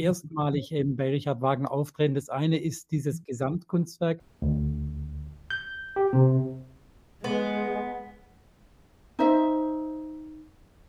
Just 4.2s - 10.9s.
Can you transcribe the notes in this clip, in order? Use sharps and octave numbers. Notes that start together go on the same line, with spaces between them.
D2
G6
G4
C3
G#3 B3
D#4 C5 E5